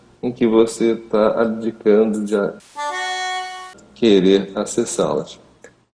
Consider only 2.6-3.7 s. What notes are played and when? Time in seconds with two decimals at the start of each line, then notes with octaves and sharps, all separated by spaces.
2.77 D4
2.91 F#4